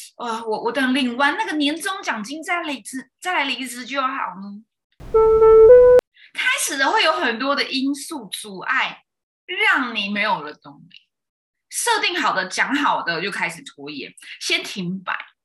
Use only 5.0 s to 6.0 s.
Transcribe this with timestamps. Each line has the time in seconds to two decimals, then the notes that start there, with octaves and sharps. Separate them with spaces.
5.14 A4
5.41 A4
5.69 B4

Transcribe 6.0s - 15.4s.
开始的会有很多的因素阻碍，让你没有了动力。设定好的、讲好的就开始拖延，先停摆，